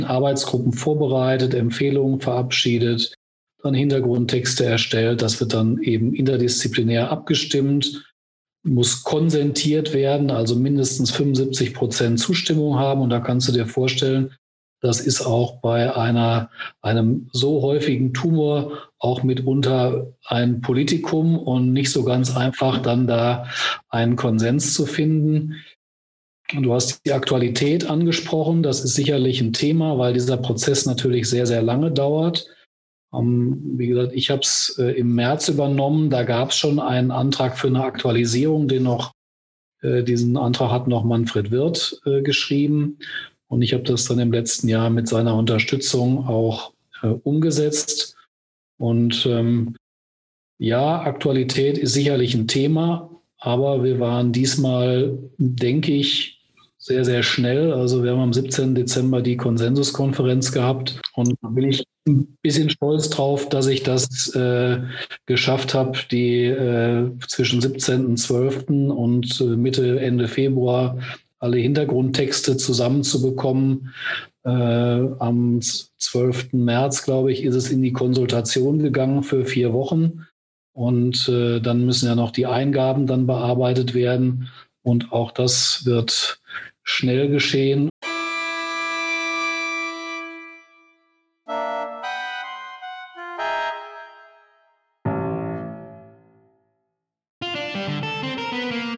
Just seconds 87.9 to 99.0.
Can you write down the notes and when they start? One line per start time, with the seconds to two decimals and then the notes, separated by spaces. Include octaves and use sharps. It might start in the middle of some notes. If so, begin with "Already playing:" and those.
88.03 E4 D6
91.48 A#3 D4 E5
92.03 F#5 G5 B5 D#6 F#6
92.43 C6
92.82 F#5
93.16 F4
93.38 G#4 D#5 E5 G5 A#5
95.05 A1
97.42 F4
97.55 D4
97.75 G3
97.87 D3
98.03 A4
98.23 C4
98.38 A#4
98.52 B3
98.71 A#3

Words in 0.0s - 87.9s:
Arbeitsgruppen vorbereitet, Empfehlungen verabschiedet, dann Hintergrundtexte erstellt. Das wird dann eben interdisziplinär abgestimmt, muss konsentiert werden, also mindestens 75 Prozent Zustimmung haben. Und da kannst du dir vorstellen, das ist auch bei einer, einem so häufigen Tumor auch mitunter ein Politikum und nicht so ganz einfach, dann da einen Konsens zu finden. Du hast die Aktualität angesprochen. Das ist sicherlich ein Thema, weil dieser Prozess natürlich sehr, sehr lange dauert. Ähm, wie gesagt, ich habe es äh, im März übernommen. Da gab es schon einen Antrag für eine Aktualisierung, den noch, äh, diesen Antrag hat noch Manfred Wirth äh, geschrieben. Und ich habe das dann im letzten Jahr mit seiner Unterstützung auch umgesetzt. Und ähm, ja, Aktualität ist sicherlich ein Thema, aber wir waren diesmal, denke ich, sehr, sehr schnell. Also wir haben am 17. Dezember die Konsensuskonferenz gehabt und da bin ich ein bisschen stolz drauf, dass ich das äh, geschafft habe, die äh, zwischen 17.12. und äh, Mitte, Ende Februar alle Hintergrundtexte zusammenzubekommen. Äh, am 12. März, glaube ich, ist es in die Konsultation gegangen für vier Wochen. Und äh, dann müssen ja noch die Eingaben dann bearbeitet werden. Und auch das wird schnell geschehen